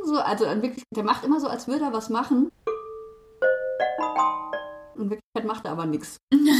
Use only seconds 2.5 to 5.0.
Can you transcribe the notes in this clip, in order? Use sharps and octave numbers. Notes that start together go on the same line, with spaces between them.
A4 D6
C5 D#5
D5 D#5 F#5
D#4 B5 D#6
G5 A5 C6 D#6
D5